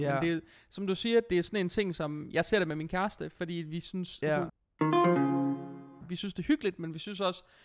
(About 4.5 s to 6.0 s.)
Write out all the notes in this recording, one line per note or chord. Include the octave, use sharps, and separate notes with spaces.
D#3
F4
F3
C#3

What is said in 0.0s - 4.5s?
Ja. Men det, som du siger, det er sådan en ting, som jeg ser det med min kæreste, fordi vi synes, Ja.